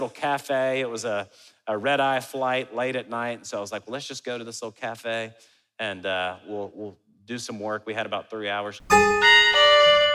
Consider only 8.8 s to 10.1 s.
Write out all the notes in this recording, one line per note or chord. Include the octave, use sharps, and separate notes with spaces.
G#4 A5 D#6
A#5 F#6 C7 F#7
D5 F#7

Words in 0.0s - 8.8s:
little cafe. It was a, a red eye flight late at night. And So I was like, well, let's just go to this little cafe and uh, we'll, we'll do some work. We had about three hours